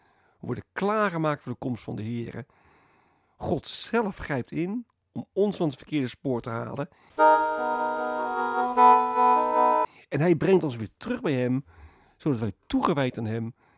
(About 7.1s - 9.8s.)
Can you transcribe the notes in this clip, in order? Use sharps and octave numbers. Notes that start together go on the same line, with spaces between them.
D#4 G#4 A#4
D#4
B3
D#4
B3
F#4
B3
B3
B3 A4 B4
B3
B3
D#4
B3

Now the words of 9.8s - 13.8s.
En hij brengt ons weer terug bij hem, zodat wij toegewijd aan hem